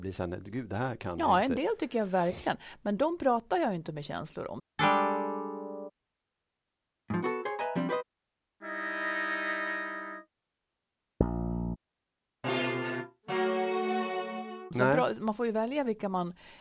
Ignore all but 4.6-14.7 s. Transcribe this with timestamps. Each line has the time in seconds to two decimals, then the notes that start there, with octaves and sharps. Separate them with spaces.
4.79 G3 G#3 D4 A4
7.10 G#2 F3
7.22 B3 F#4 A4
7.45 G#4 C5 C#5 G#5
7.59 B4 D#5 E5 G#5 A#5
7.75 F3 G3 C4 D4
7.89 G4 B4 C5 D#5
8.63 G3 D#4 E4 D#5
11.20 A#1
12.44 B2 A3 F4
13.28 F#3 A3 A#3 F#4